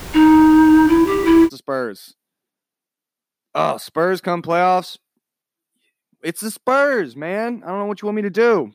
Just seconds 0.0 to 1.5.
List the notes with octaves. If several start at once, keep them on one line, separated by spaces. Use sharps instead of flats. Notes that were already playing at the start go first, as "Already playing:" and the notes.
D#4
E4
G4
E4